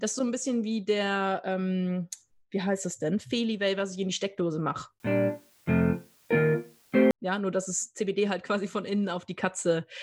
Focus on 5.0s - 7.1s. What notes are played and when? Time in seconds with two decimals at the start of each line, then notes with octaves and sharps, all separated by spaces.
5.04 A#2 G3 D4
5.67 F2 C3 F3 A3
6.31 D#3 A#3 F4 A#4
6.94 A3 C4 G4 C5